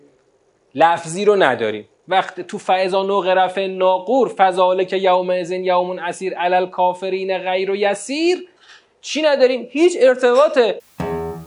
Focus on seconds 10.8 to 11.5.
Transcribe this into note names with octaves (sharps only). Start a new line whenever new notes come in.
E2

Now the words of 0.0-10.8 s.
لفظی رو نداریم. وقت تو فعضا نقرف ناقور فضاله که یوم ازن یومون اسیر علل کافرین غیر و یسیر چی نداریم؟ هیچ ارتباط